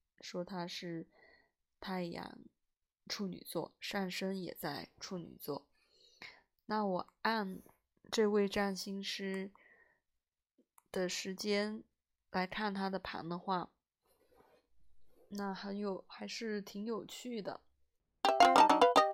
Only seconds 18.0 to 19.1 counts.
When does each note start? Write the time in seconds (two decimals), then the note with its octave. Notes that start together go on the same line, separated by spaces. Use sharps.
18.25 G4 E5
18.40 C4 F4 F5
18.56 G3 D#4 A5
18.69 F#3 D4 D#4
18.81 B4 F5
18.96 G4 D#5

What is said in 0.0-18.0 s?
说他是太阳处女座，上升也在处女座。那我按这位占星师的时间来看他的盘的话，那很有，还是挺有趣的。